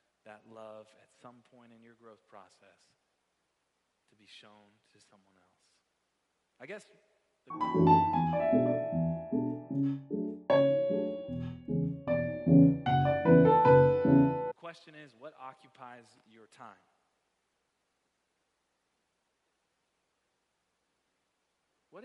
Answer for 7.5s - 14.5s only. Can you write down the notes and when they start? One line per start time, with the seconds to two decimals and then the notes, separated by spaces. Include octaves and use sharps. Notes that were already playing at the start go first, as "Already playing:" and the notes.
Already playing: C#6
7.61 B5
7.74 F#2 E3 A3 D4
7.87 A5
8.13 E2 G#5
8.33 D5
8.40 E5
8.52 B2 G#3 D4 A4
8.66 D5
8.92 E2
9.31 B2 G#3 D4 A4
9.70 C#3
10.10 F#3 A3 D4 G#4
10.50 C#3 C#5
10.89 F#3 A3 D4 G#4
11.28 E1
11.68 E2 C#3 G#3 C#4
12.07 E1 D5
12.46 E2 C#3 G#3 C#4
12.86 F#1 F#5
13.05 D5
13.25 E2 C#3 E3 B4
13.45 A4
13.65 F#1 B4
14.05 E2 C#3 E3